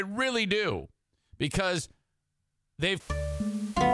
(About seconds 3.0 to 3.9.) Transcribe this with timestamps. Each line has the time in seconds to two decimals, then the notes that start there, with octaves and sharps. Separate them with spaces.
3.10 D2 D5
3.40 G#3 A3
3.76 G#1 D2 F#3 B3 F4